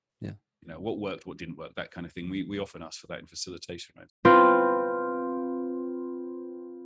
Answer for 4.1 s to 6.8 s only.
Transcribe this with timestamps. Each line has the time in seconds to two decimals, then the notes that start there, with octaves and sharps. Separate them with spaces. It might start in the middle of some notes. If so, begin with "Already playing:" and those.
4.25 C4 F4 B4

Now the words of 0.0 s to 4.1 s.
Yeah. You know, what worked, what didn't work, that kind of thing. We we often ask for that in facilitation, right?